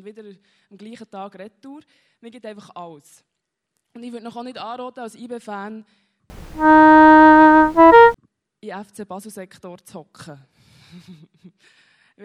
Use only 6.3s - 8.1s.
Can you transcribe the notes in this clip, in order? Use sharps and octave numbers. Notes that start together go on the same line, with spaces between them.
D#4
E4
A#4